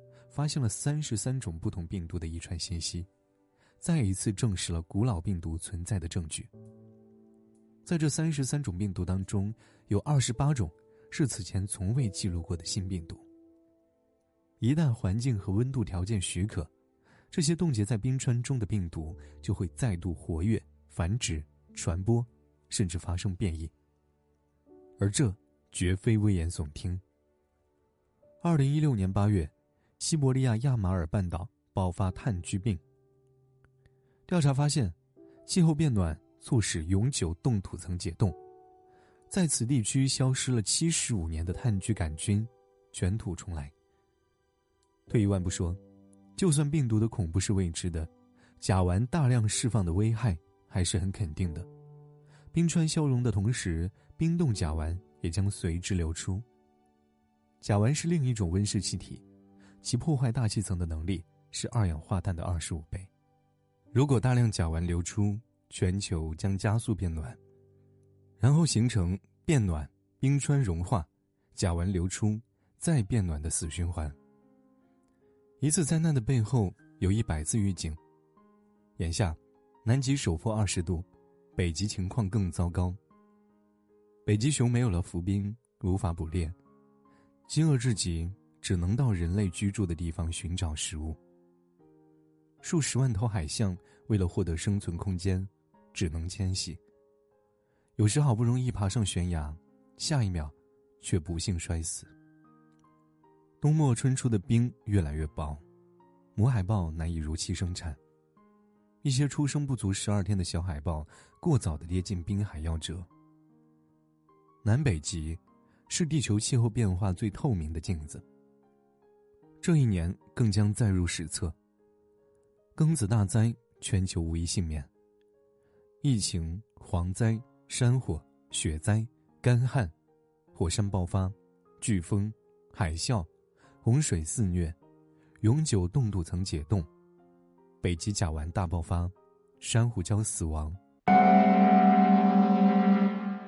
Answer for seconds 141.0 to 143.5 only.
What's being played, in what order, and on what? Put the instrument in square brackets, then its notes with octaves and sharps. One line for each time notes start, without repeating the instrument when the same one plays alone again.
[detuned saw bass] G3 [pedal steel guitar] A3 C4 [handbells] F#5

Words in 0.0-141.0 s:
发现了三十三种不同病毒的遗传信息，再一次证实了古老病毒存在的证据。在这三十三种病毒当中，有二十八种是此前从未记录过的新病毒。一旦环境和温度条件许可，这些冻结在冰川中的病毒就会再度活跃、繁殖、传播，甚至发生变异。而这。绝非危言耸听。二零一六年八月，西伯利亚亚马尔半岛爆发炭疽病。调查发现，气候变暖促使永久冻土层解冻，在此地区消失了七十五年的炭疽杆菌卷土重来。退一万步说，就算病毒的恐怖是未知的，甲烷大量释放的危害还是很肯定的。冰川消融的同时，冰冻甲烷。也将随之流出。甲烷是另一种温室气体，其破坏大气层的能力是二氧化碳的二十五倍。如果大量甲烷流出，全球将加速变暖，然后形成变暖、冰川融化、甲烷流出、再变暖的死循环。一次灾难的背后有一百次预警。眼下，南极首破二十度，北极情况更糟糕。北极熊没有了浮冰，无法捕猎，饥饿至极，只能到人类居住的地方寻找食物。数十万头海象为了获得生存空间，只能迁徙。有时好不容易爬上悬崖，下一秒却不幸摔死。冬末春初的冰越来越薄，母海豹难以如期生产，一些出生不足十二天的小海豹过早的跌进冰海夭折。南北极，是地球气候变化最透明的镜子。这一年更将载入史册。庚子大灾，全球无一幸免。疫情、蝗灾、山火、雪灾、干旱、火山爆发、飓风、海啸、洪水肆虐，永久冻土层解冻，北极甲烷大爆发，珊瑚礁死亡，